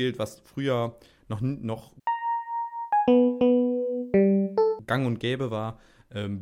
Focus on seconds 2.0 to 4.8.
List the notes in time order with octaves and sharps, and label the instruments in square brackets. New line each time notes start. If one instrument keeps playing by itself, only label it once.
[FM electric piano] A#5
G#5
B3
B3
G3
A4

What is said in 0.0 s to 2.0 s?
gilt, was früher noch, noch